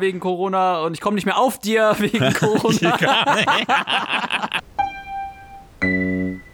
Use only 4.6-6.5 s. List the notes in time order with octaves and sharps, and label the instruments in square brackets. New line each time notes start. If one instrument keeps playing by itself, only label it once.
[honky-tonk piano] G5
[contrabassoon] F#2 [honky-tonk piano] B6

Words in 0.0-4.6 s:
wegen Corona und ich komme nicht mehr auf dir wegen Corona.